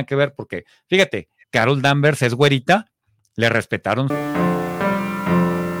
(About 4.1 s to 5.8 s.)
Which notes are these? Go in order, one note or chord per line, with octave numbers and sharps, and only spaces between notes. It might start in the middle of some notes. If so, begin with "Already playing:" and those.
Already playing: D3 D4
F2
G3
F2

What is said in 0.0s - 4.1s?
que ver porque, fíjate, Carol Danvers es güerita, le respetaron